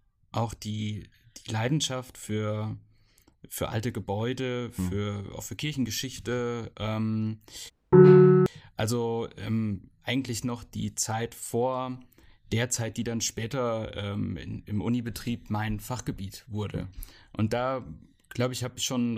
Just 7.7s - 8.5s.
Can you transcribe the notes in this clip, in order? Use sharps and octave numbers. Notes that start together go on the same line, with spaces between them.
D3 F#3